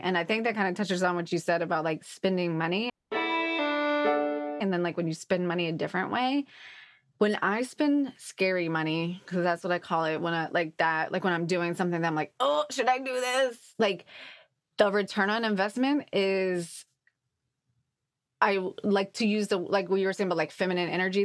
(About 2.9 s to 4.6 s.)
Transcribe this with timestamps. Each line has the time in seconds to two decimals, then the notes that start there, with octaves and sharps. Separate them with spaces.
3.12 E4 A4 D5 F#5 B5
3.58 D4
4.04 A4 D5 F#5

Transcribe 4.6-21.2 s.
and then like when you spend money a different way when I spend scary money, because that's what I call it, when I like that, like when I'm doing something that I'm like, oh, should I do this? Like the return on investment is I like to use the like what you were saying but like feminine energy.